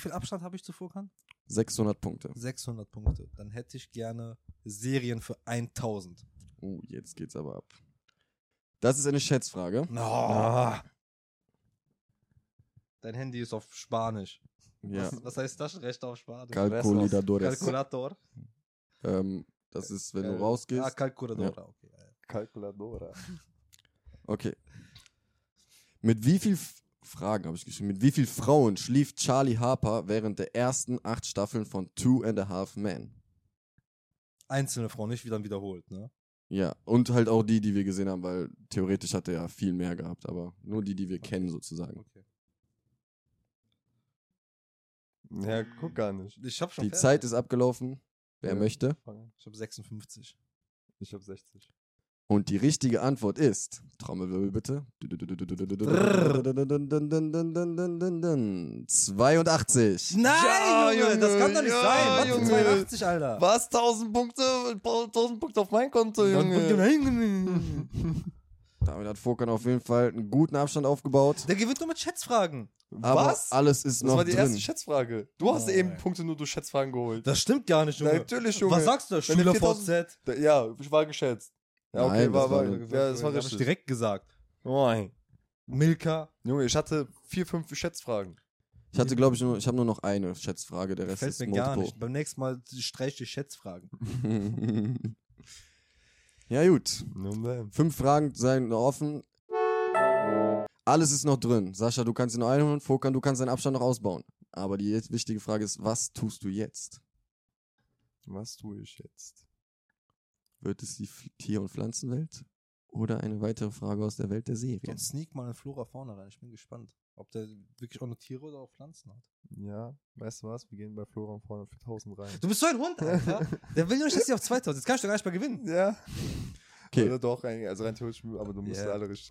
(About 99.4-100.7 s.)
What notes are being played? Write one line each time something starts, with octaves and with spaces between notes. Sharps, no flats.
F#4 A4
C3 G3 E5 A5
A2 D3 G#3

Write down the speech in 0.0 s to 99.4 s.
viel Abstand habe ich zu Furkan? 600 Punkte. 600 Punkte. Dann hätte ich gerne Serien für 1000. Oh, jetzt geht's aber ab. Das ist eine Schätzfrage. No. Ah, Dein Handy ist auf Spanisch. Ja. Was, was heißt Taschenrechner auf Spanisch? Calculidadores. Calculator. Ähm, das ist, wenn du rausgehst. Ah, Calculadora, okay. Calculadora. Okay. Mit wie viel F Fragen habe ich geschrieben? Mit wie viel Frauen schlief Charlie Harper während der ersten acht Staffeln von Two and a Half Men? Einzelne Frau, nicht wieder wiederholt, ne? Ja, und halt auch die, die wir gesehen haben, weil theoretisch hat er ja viel mehr gehabt, aber nur die, die wir kennen sozusagen. Okay. Ja, guck gar nicht. Ich hab schon Die fertig. Zeit ist abgelaufen. Wer Ja. möchte? Ich hab 56. Ich hab 60. Und die richtige Antwort ist, Trommelwirbel bitte. 82. Nein, Ja, Junge, das kann doch nicht Junge, sein. ja, Was Junge. 82, Alter? Was? 1000 Punkte? 1000 Punkte auf mein Konto, Junge. Damit hat Furkan auf jeden Fall einen guten Abstand aufgebaut. Der gewinnt nur mit Schätzfragen. Aber Was? alles ist Das noch war die drin. erste Schätzfrage. Du hast Oh, eben ey. Punkte nur durch Schätzfragen geholt. Das stimmt gar nicht, Junge. Natürlich, Junge. Was sagst du? Wenn du Schüler 4000 VZ. Da- Ja, ich war geschätzt. Ja, okay, Nein, war, das war, war- ja, das war Hab ich richtig. direkt gesagt. Nein. Milka. Junge, ich hatte vier, fünf Schätzfragen. Ich hatte, glaube ich, nur, ich habe nur noch eine Schätzfrage, der Rest Fällt ist mir gar multiple. nicht. Beim nächsten Mal streiche ich Schätzfragen. ja, gut. Fünf Fragen seien noch offen.